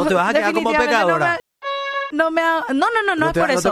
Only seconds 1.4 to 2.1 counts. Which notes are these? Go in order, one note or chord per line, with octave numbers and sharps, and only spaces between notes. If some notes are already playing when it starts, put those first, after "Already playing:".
C#5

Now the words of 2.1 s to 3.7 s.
No, me, no, me ha- no, no, no, es te- por no te eso.